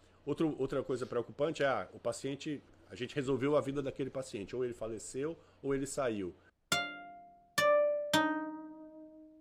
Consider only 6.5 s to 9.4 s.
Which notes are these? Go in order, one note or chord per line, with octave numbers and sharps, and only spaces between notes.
F5
D5
D#4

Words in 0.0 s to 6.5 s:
outro, outra coisa preocupante é, ah, o paciente, a gente resolveu a vida daquele paciente, ou ele faleceu, ou ele saiu.